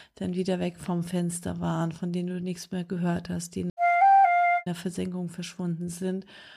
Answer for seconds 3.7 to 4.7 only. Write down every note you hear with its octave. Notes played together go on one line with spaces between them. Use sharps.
F5
G5
F5